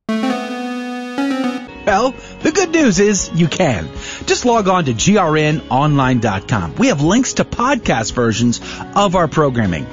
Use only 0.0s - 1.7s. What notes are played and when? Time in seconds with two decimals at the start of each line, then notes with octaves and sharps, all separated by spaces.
0.09 A3
0.23 C4
0.30 B3
1.18 C#4
1.31 C4
1.44 B3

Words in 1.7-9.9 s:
Well, the good news is you can. Just log on to grnonline.com. We have links to podcast versions of our programming.